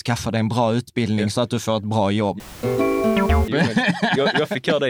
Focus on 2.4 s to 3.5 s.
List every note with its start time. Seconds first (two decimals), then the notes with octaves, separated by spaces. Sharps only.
2.63 B2 G4 A4 B4
2.78 C#4 E4 G4 C#6 D7
3.04 A3
3.17 G3
3.29 D#2 F5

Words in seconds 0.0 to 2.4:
skaffa dig en bra utbildning Ja. så att du får ett bra jobb.